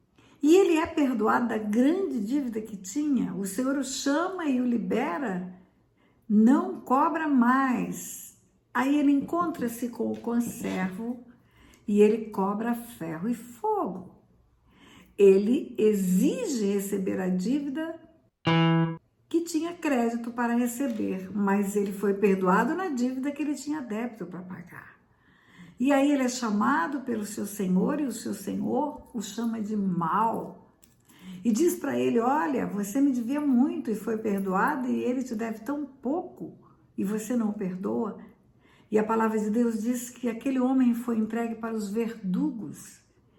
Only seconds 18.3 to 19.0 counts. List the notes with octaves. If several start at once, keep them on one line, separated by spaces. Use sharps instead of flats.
E3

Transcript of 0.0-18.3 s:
E ele é perdoado da grande dívida que tinha. O Senhor o chama e o libera, não cobra mais. Aí ele encontra-se com o conservo e ele cobra ferro e fogo. Ele exige receber a dívida